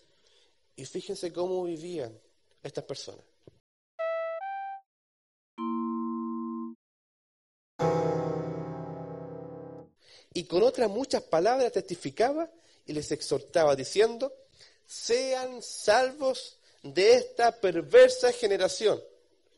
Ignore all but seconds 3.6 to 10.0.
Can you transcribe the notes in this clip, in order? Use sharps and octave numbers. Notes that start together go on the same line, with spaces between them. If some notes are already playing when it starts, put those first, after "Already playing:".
E5
G5
A#3 E4 C6
F#2 C3 D#3 E3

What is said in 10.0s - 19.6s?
Y con otras muchas palabras testificaba y les exhortaba diciendo, sean salvos de esta perversa generación.